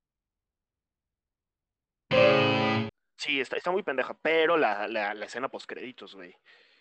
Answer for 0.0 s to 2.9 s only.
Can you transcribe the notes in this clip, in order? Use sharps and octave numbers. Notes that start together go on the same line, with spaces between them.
A2 C#3 C5 D5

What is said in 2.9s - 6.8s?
Sí, está, está muy pendeja, pero la, la, la escena post créditos, güey.